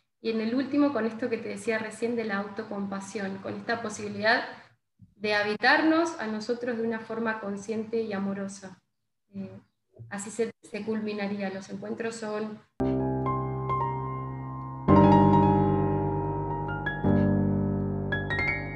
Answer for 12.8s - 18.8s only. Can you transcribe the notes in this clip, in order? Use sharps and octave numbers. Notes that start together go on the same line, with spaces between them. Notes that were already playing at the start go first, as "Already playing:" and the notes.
Already playing: C2 C3 G3 G5
G#5
C6
C6
A#5
G1 G2 D#3 G3 C6
A#5
G#5
A#5
A#5
G#5
A#5
F6
G#6
G1 G2 G3 A#3
G#6
A#6
C7
C#7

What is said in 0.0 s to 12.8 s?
y en el último con esto que te decía recién de la autocompasión, con esta posibilidad de habitarnos a nosotros de una forma consciente y amorosa. Eh, Así se, se culminaría. Los encuentros son